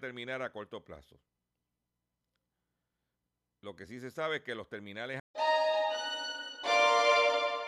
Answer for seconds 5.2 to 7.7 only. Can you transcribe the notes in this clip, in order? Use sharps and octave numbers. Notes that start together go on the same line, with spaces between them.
D#5 G#5 A#5
F#6
A#4 D5 F5 C6 D6 F6